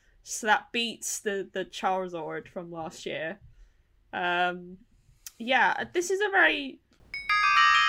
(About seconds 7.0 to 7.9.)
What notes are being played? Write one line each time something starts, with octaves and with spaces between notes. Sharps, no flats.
C#7
D#6 G#6 C7 D7
D6 G6 D#7
D6 E6 A#6 D7 F7 F#7
D#6 E6 D7 D#7 G7